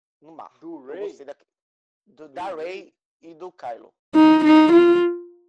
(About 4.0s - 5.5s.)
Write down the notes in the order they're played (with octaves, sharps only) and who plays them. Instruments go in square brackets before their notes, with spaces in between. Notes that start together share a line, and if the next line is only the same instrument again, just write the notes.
[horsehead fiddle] D#4
D#4
F4